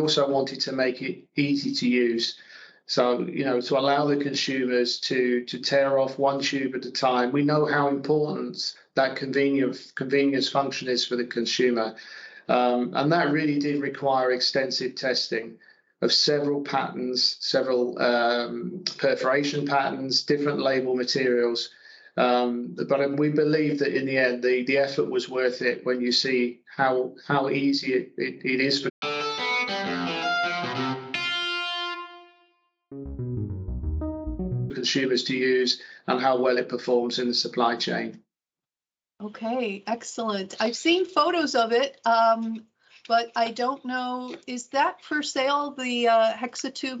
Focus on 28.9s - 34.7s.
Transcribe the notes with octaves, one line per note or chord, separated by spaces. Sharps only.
D3
A4
B3
G3
F2
E3
F5
F3
B2
C3
F4
C#3
C#2
B2
G#2
F#2
B1
D#2
D#4
A#1
F#3
B2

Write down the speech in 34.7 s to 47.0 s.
consumers to use and how well it performs in the supply chain. Okay, excellent. I've seen photos of it. Um, but I don't know. Is that for sale? The uh, Hexatube